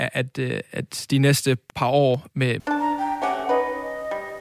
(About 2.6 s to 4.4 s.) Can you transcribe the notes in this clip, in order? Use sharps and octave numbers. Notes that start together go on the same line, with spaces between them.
D4 A5
A#5
G5
A3 C#4 G4 F#5
C#4 D#4 B4 D#5
G3